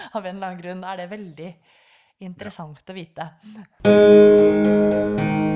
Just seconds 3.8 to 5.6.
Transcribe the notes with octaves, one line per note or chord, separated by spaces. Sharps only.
G#2 G#3
D#3
D#3
G#2
G#2
D#3